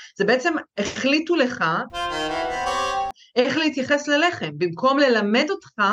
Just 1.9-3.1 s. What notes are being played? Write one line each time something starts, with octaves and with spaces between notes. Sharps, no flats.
F4 C5
D#3 D#5
E3 F#4
B3 C4
C4 G4 C#5